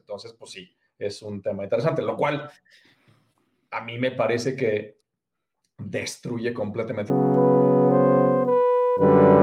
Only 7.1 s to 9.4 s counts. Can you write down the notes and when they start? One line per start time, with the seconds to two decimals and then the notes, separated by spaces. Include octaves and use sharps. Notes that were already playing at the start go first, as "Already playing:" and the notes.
Already playing: C#3 F#3 B3
7.35 B4
7.89 C5
8.45 B4
8.98 F#2 D3 G3 B4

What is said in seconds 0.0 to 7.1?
Entonces, pues sí, es un tema interesante, lo cual a mí me parece que destruye completamente